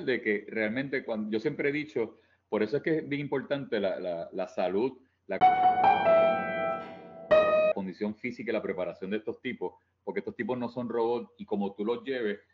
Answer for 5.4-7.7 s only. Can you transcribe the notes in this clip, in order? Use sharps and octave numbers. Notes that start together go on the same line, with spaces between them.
F#5
F#5
G5
E5
D#5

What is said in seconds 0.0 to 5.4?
de que realmente cuando yo siempre he dicho, por eso es que es bien importante la, la salud, la